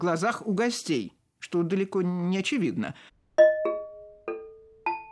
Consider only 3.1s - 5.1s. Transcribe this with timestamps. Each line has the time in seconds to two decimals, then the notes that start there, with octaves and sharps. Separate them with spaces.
3.38 D#5
3.65 G#4
4.28 A4
4.86 A5